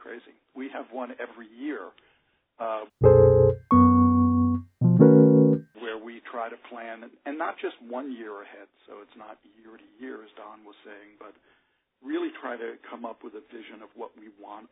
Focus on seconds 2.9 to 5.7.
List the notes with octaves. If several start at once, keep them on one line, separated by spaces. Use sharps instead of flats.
C2 F#2 B2 G#4 A4 C5
F#2 B3 C#6
B2 F3
D#3 A3 C#4 F#4 A#4 B4